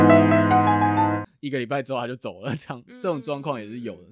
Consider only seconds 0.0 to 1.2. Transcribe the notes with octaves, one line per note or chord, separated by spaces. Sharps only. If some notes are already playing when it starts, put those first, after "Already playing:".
Already playing: G#2 E3 B3 D#4
E5
E5
F#5
G#5
G#5
A5